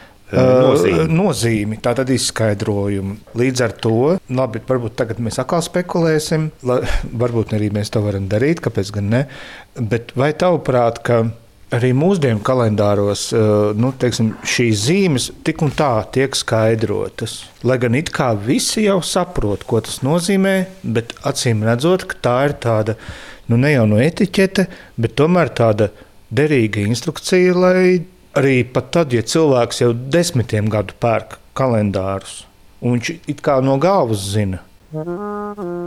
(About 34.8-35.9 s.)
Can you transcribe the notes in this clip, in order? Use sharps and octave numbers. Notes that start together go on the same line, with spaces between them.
D#3
F3
G#3
G#3
F3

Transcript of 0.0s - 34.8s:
nozīmi. nozīmi, tātad izskaidrojumu. Līdz ar to, labi, varbūt tagad mēs atkal spekulēsim, la, varbūt arī mēs to varam darīt, kāpēc gan ne. Bet vai tavuprāt, ka arī mūsdienu kalendāros nu, teiksim, šīs zīmes tik un tā tiek skaidrotas. Lai gan it kā visi jau saprot, ko tas nozīmē, bet acīm redzot, ka tā ir tāda nu, ne jau no etiķete, bet tomēr tāda derīga instrukcija, lai arī pat tad, ja cilvēks jau desmitiem gadu pērk kalendārus, un viņš it kā no galvas zina,